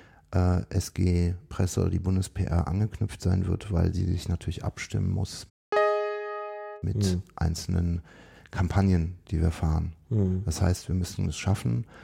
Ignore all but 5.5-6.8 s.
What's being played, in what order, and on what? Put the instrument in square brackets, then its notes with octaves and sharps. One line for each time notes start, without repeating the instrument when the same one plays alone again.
[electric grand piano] G#4 D#5